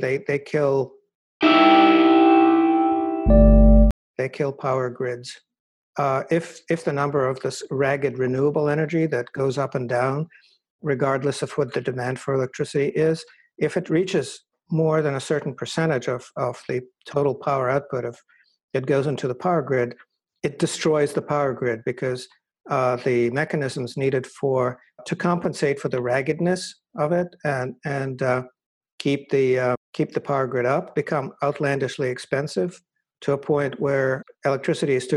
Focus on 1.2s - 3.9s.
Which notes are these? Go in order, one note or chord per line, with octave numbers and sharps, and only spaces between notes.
D#4 E4 G4 E6
G1 A3 D5